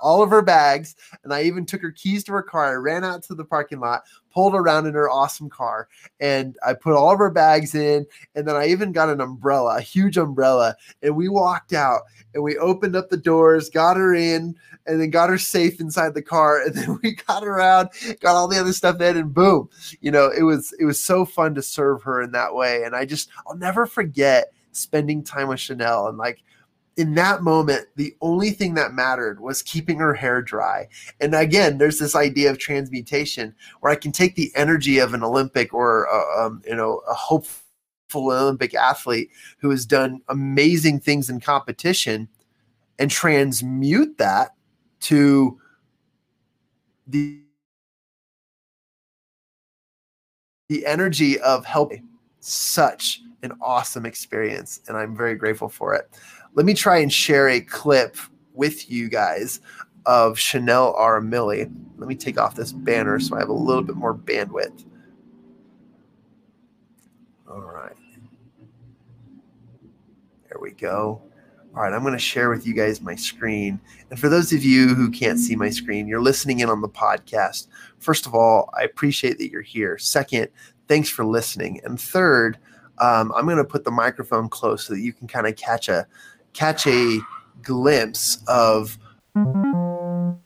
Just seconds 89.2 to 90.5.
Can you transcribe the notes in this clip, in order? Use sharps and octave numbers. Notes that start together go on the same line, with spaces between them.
G#3
C3
G3
C#4
F3